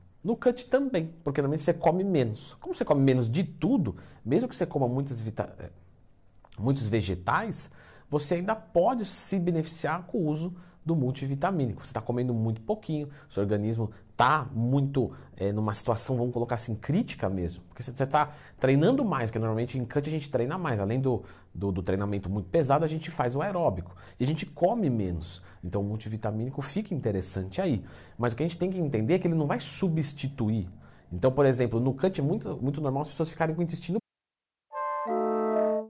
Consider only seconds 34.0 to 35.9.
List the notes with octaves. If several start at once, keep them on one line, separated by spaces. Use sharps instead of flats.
C5 D5 A5
A3 D#4 F#4 E5 F5
D#5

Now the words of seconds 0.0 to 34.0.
No cut também, porque normalmente você come menos. Como você come menos de tudo, mesmo que você coma muitas vita eh, muitos vegetais, você ainda pode se beneficiar com o uso do multivitamínico. Você está comendo muito pouquinho, seu organismo está muito é, numa situação, vamos colocar assim, crítica mesmo. Porque você está treinando mais, porque normalmente em cut a gente treina mais. Além do, do, do, treinamento muito pesado, a gente faz o aeróbico. E a gente come menos. Então o multivitamínico fica interessante aí. Mas o que a gente tem que entender é que ele não vai substituir. Então, por exemplo, no cut é muito, muito normal as pessoas ficarem com o intestino